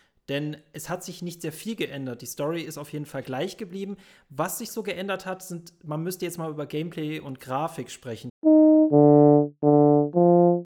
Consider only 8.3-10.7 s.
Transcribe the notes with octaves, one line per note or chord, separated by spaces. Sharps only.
D#4
D3
D3
F3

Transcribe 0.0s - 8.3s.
Denn es hat sich nicht sehr viel geändert. Die Story ist auf jeden Fall gleich geblieben. Was sich so geändert hat, sind, man müsste jetzt mal über Gameplay und Grafik sprechen.